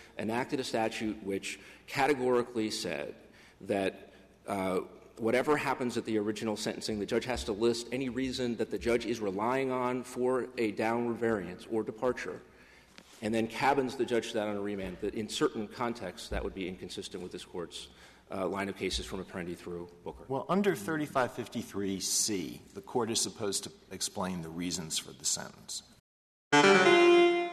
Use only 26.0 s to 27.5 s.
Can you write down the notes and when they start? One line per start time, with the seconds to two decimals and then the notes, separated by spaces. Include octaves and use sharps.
26.52 D3
26.63 G3
26.74 F#3
26.85 F4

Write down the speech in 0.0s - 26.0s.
enacted a statute which categorically said that uh, whatever happens at the original sentencing, the judge has to list any reason that the judge is relying on for a downward variance or departure, and then cabins the judge to that on a remand, that in certain contexts that would be inconsistent with this Court's line of cases from Apprendi through Booker. Well, under 3553C, the court is supposed to explain the reasons for the sentence,